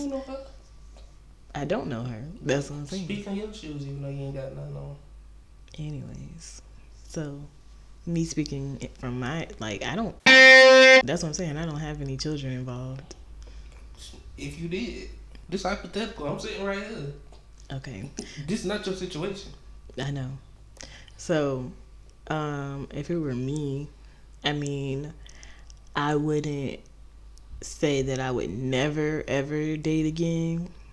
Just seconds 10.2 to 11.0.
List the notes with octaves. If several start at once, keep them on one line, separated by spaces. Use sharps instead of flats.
C4